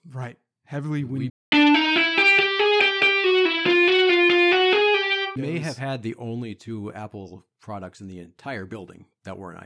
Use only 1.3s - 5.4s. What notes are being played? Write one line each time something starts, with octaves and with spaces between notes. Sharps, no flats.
D4
D#4
E4
G4
G4
G#4
G4
G4
F#4
E4
F4
F#4
F4
F4
F#4
G#4
G4